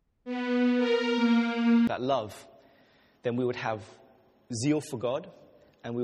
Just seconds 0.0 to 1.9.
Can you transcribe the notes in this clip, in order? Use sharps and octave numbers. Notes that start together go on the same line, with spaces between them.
B3
A#4
A#3